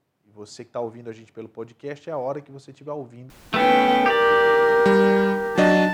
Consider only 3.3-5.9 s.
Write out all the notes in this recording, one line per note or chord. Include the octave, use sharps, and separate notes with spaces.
A3 B3 C#4 B4 G5
G4 A#4 D5
G3
F#3 D4 D#5 A5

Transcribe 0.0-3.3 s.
você que está ouvindo a gente pelo podcast, é a hora que você estiver ouvindo